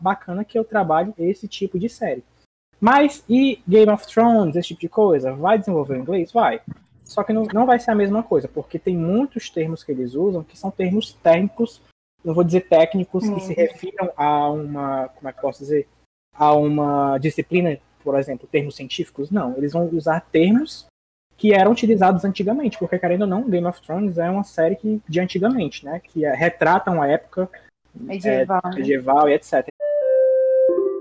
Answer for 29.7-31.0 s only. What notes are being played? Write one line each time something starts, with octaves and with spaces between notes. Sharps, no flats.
D5
C5
F4
G4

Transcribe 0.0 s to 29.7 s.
bacana que eu trabalhe esse tipo de série. Mas, e Game of Thrones, esse tipo de coisa, vai desenvolver o inglês? Vai. Só que não, não vai ser a mesma coisa, porque tem muitos termos que eles usam que são termos técnicos, não vou dizer técnicos, que se refiram a uma, como é que eu posso dizer? A uma disciplina, por exemplo, termos científicos. Não, eles vão usar termos que eram utilizados antigamente, porque querendo ou não, Game of Thrones é uma série que, de antigamente, né? Que é, retrata uma época Medieval. né? medieval e etc